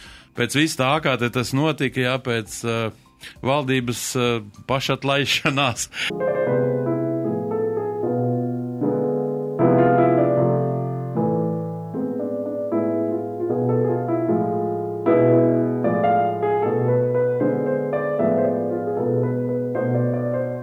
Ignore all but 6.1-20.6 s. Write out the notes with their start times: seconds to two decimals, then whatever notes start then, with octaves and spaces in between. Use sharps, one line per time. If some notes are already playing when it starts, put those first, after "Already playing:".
Already playing: D3 F3 G#3
6.20 C5
6.28 D5
6.35 C5
6.47 C3 G#3 B3 B4
6.86 E4
7.24 A2 F3 B3 G#4
7.51 A4
7.77 G#4
8.03 B2 B3 F4
8.81 D3 G#3 B3
9.59 C3 F3 G#3 B3 E4
9.78 F4
9.98 E4
10.18 D4
10.37 C3 F3 A3
11.15 A2 E3 A3
11.94 A2 G#3 B3 C4
12.19 D4
12.46 D4
12.72 A2 G#3 B3 E4
13.11 F4
13.40 F4
13.49 B2 B3 G#4
13.69 A4
13.84 G#4
13.89 F4
14.08 E4
14.28 A2 F3 G#3 F4
15.06 B2 G#3 B3 E4
15.32 E4
15.84 A2 F3 G#3 D5
16.04 F5
16.43 G#4
16.62 B2 A3 A4
16.88 B4
17.15 B4
17.40 D3 G#3 B3 C5
17.66 C5
17.93 D5
18.18 A2 F3 G#3 B3 E5
18.38 C5
18.45 D5
18.70 F4
18.87 G#4
18.97 B2 G#3 B3 A4
19.23 B4
19.49 B4
19.75 B2 A3 C5
19.94 D5
20.14 D5
20.34 C5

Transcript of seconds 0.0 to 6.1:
Pēc viss tā, kā tas notika, jā, pēc uh, valdības uh, pašatlaišanās